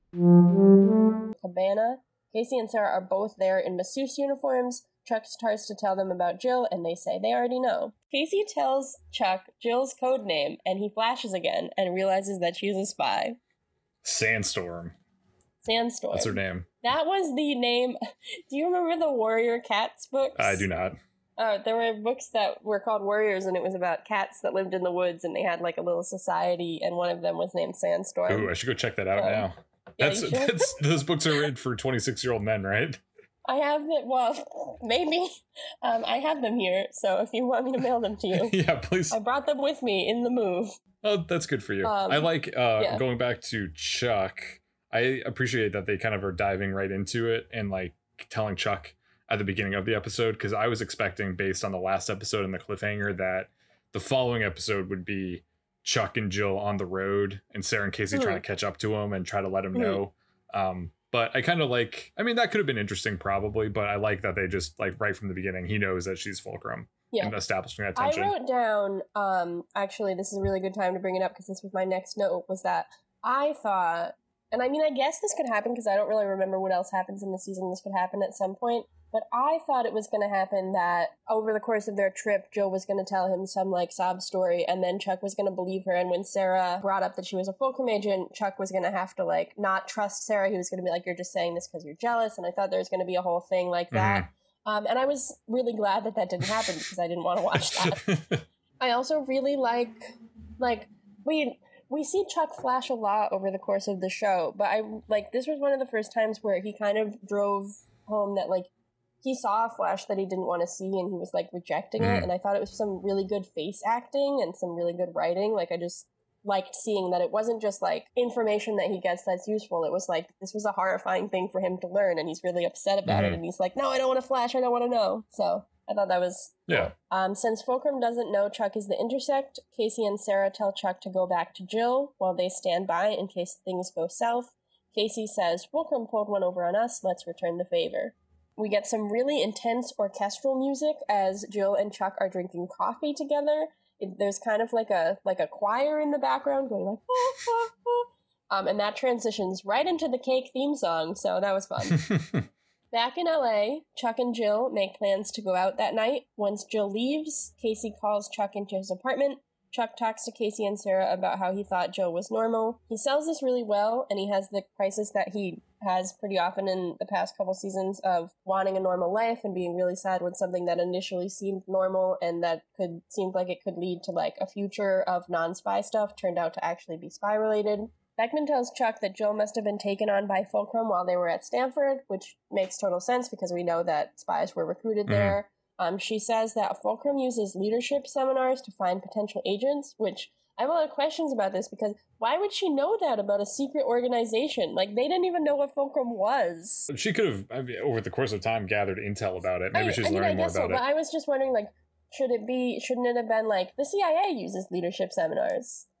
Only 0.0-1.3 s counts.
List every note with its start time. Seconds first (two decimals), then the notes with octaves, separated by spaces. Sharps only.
0.15 F3
0.50 G3
0.84 A3